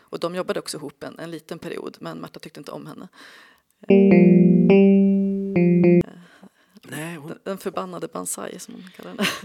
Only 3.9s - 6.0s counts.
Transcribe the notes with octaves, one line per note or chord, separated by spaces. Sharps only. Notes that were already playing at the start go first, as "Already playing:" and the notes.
Already playing: G3 A#3
F3
G3
F3
F3